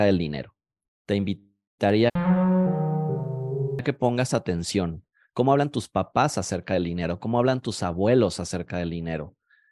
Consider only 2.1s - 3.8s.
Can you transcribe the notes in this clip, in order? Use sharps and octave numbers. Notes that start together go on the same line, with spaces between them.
F3
F#3
D#3
C3
C#3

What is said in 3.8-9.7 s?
a que pongas atención. ¿Cómo hablan tus papás acerca del dinero? ¿Cómo hablan tus abuelos acerca del dinero?